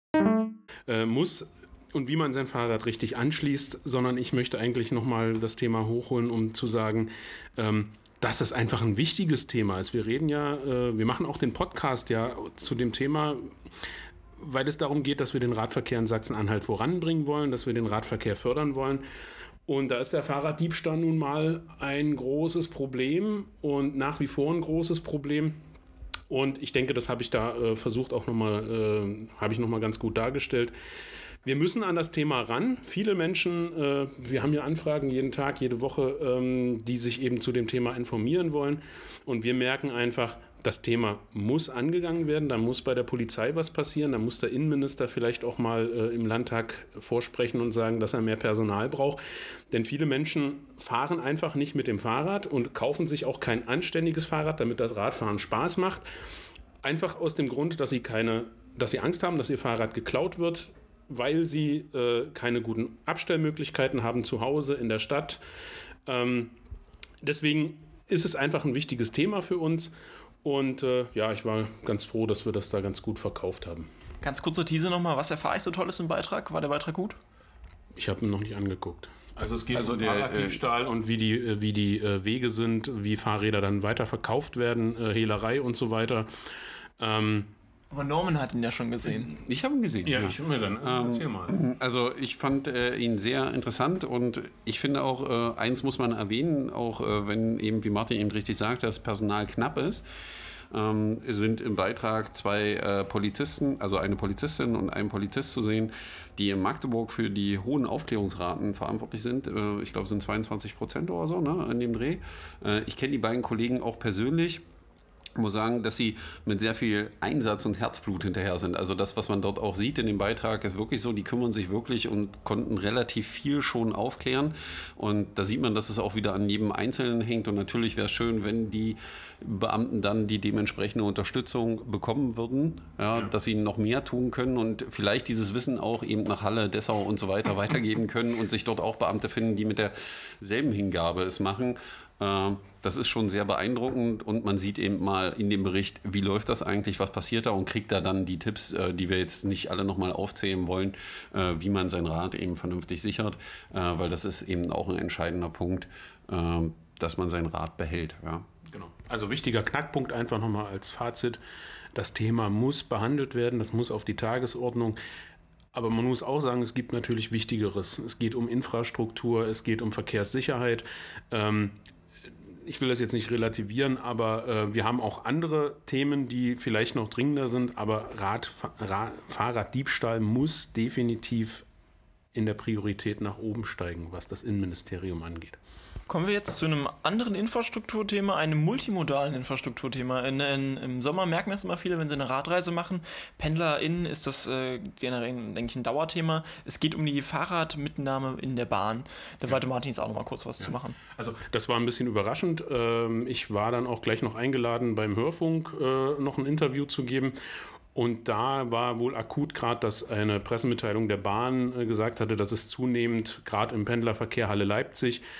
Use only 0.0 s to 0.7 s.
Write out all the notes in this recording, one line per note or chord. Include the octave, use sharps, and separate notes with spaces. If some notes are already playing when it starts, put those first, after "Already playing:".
D#4
G3
A3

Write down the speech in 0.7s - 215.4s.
äh, muss und wie man sein Fahrrad richtig anschließt, sondern ich möchte eigentlich nochmal das Thema hochholen, um zu sagen, ähm, dass es einfach ein wichtiges Thema ist. Wir reden ja, äh, wir machen auch den Podcast ja zu dem Thema, weil es darum geht, dass wir den Radverkehr in Sachsen-Anhalt voranbringen wollen, dass wir den Radverkehr fördern wollen. Und da ist der Fahrraddiebstahl nun mal ein großes Problem und nach wie vor ein großes Problem. Und ich denke, das habe ich da äh, versucht auch nochmal, äh, habe ich nochmal ganz gut dargestellt. Wir müssen an das Thema ran. Viele Menschen, äh, wir haben ja Anfragen jeden Tag, jede Woche, ähm, die sich eben zu dem Thema informieren wollen. Und wir merken einfach, das Thema muss angegangen werden, da muss bei der Polizei was passieren, da muss der Innenminister vielleicht auch mal äh, im Landtag vorsprechen und sagen, dass er mehr Personal braucht. Denn viele Menschen fahren einfach nicht mit dem Fahrrad und kaufen sich auch kein anständiges Fahrrad, damit das Radfahren Spaß macht. Einfach aus dem Grund, dass sie keine, dass sie Angst haben, dass ihr Fahrrad geklaut wird, weil sie äh, keine guten Abstellmöglichkeiten haben zu Hause in der Stadt. Ähm, deswegen ist es einfach ein wichtiges Thema für uns und äh, ja, ich war ganz froh, dass wir das da ganz gut verkauft haben. Ganz kurze Tease nochmal, was erfahre ich so Tolles im Beitrag? War der Beitrag gut? Ich habe ihn noch nicht angeguckt. Also es geht Also um der, Fahrraddiebstahl und wie die, äh, wie die äh, Wege sind, wie Fahrräder dann weiter verkauft werden, äh, Hehlerei und so weiter. Ähm, Aber Norman hat ihn ja schon gesehen. Ich habe ihn gesehen. ja, ich mir dann. Ähm, erzähl mal. Also ich fand äh, ihn sehr interessant und ich finde auch, äh, eins muss man erwähnen, auch äh, wenn eben, wie Martin eben richtig sagt, das Personal knapp ist, ähm, sind im Beitrag zwei äh, Polizisten, also eine Polizistin und ein Polizist zu sehen, die in Magdeburg für die hohen Aufklärungsraten verantwortlich sind. Äh, ich glaube, es sind 22 Prozent oder so ne, in dem Dreh. Äh, ich kenne die beiden Kollegen auch persönlich. Ich muss sagen, dass sie mit sehr viel Einsatz und Herzblut hinterher sind. Also das, was man dort auch sieht in dem Beitrag, ist wirklich so, die kümmern sich wirklich und konnten relativ viel schon aufklären. Und da sieht man, dass es auch wieder an jedem Einzelnen hängt. Und natürlich wäre es schön, wenn die Beamten dann die dementsprechende Unterstützung bekommen würden, ja, dass sie noch mehr tun können und vielleicht dieses Wissen auch eben nach Halle, Dessau und so weiter weitergeben können und sich dort auch Beamte finden, die mit derselben Hingabe es machen. Ähm, Das ist schon sehr beeindruckend und man sieht eben mal in dem Bericht, wie läuft das eigentlich, was passiert da und kriegt da dann die Tipps, äh, die wir jetzt nicht alle nochmal aufzählen wollen, äh, wie man sein Rad eben vernünftig sichert, äh, weil das ist eben auch ein entscheidender Punkt, äh, dass man sein Rad behält. Ja. Genau. Also wichtiger Knackpunkt einfach nochmal als Fazit. Das Thema muss behandelt werden, das muss auf die Tagesordnung. Aber man muss auch sagen, es gibt natürlich Wichtigeres. Es geht um Infrastruktur, es geht um Verkehrssicherheit. Ähm, ich will das jetzt nicht relativieren, aber äh, wir haben auch andere Themen, die vielleicht noch dringender sind. Aber Rad, Ra Fahrraddiebstahl muss definitiv in der Priorität nach oben steigen, was das Innenministerium angeht. Kommen wir jetzt zu einem anderen Infrastrukturthema, einem multimodalen Infrastrukturthema. In, in, Im Sommer merken das immer viele, wenn sie eine Radreise machen. PendlerInnen ist das äh, generell, denke ich, ein Dauerthema. Es geht um die Fahrradmitnahme in der Bahn. Da wollte Martin jetzt auch noch mal kurz was zu machen. Also das war ein bisschen überraschend. Ähm, Ich war dann auch gleich noch eingeladen, beim Hörfunk äh, noch ein Interview zu geben. Und da war wohl akut gerade, dass eine Pressemitteilung der Bahn äh, gesagt hatte, dass es zunehmend gerade im Pendlerverkehr Halle Leipzig